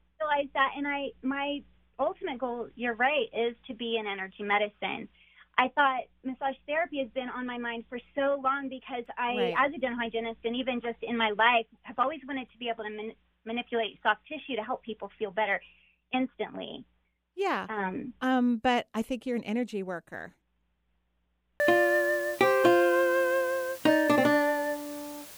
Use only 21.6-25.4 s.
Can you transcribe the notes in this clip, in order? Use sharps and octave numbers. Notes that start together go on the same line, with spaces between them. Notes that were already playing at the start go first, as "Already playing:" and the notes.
Already playing: D5
F4
G4 C5
F4
D#4 D5
D4
C4
D4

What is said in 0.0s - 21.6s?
realize that, and I my ultimate goal, you're right, is to be in energy medicine. I thought massage therapy has been on my mind for so long because I, Right. as a dental hygienist, and even just in my life, have always wanted to be able to man- manipulate soft tissue to help people feel better instantly. Yeah. Um, Um, but I think you're an energy worker.